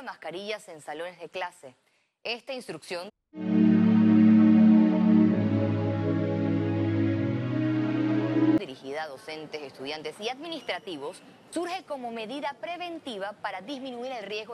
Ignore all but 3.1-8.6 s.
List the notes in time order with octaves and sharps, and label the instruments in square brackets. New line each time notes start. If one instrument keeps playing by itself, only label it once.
[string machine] A2 F#3 A3 D#4
G#2 E3 G#3 C#4
B2 G#3 C#4
D#4
E4
E4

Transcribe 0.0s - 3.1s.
mascarillas en salones de clase. Esta instrucción